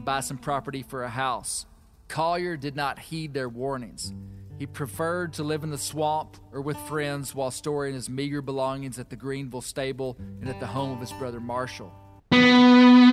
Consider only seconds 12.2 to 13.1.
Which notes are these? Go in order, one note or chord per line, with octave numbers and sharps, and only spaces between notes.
B3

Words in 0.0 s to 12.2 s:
buy some property for a house. Collier did not heed their warnings. He preferred to live in the swamp or with friends while storing his meager belongings at the Greenville stable and at the home of his brother Marshall.